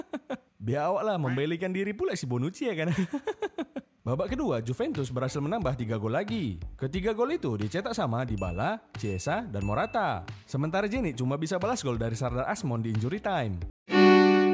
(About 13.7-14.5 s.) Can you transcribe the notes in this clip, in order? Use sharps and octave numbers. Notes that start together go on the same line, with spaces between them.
G3 D4 F#4